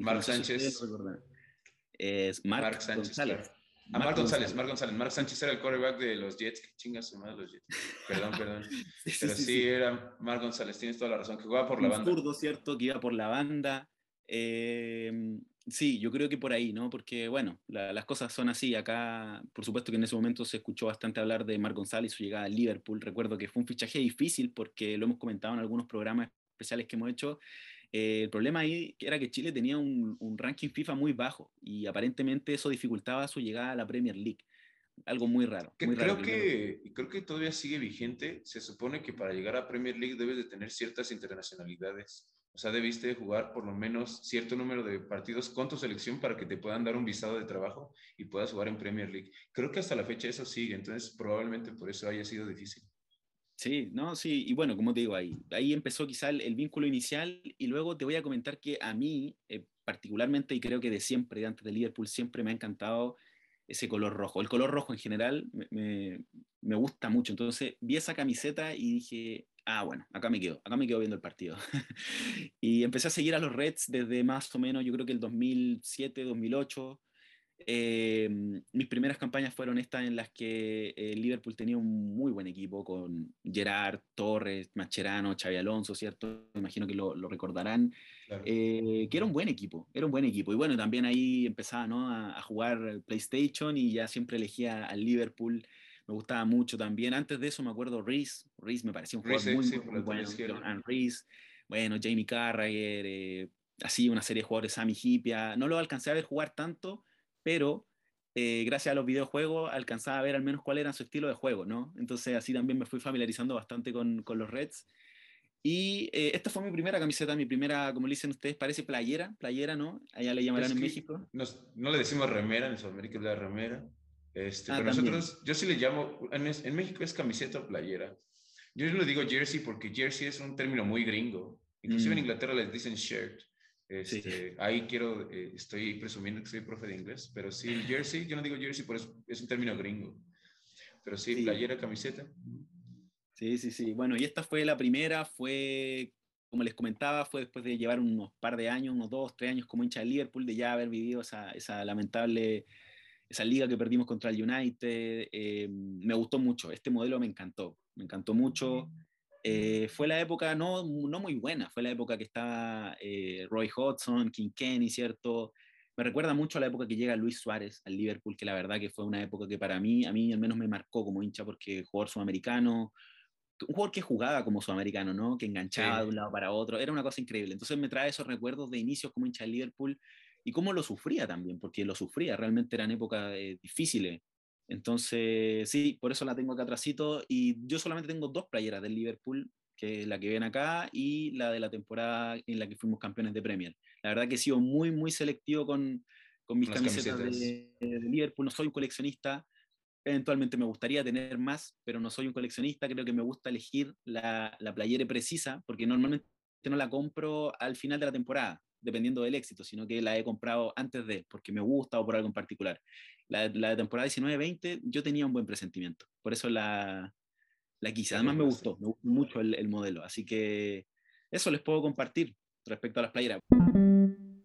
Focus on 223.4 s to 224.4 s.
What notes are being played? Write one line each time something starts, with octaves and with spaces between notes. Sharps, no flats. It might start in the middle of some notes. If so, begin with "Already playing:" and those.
B3
F3
B3
G3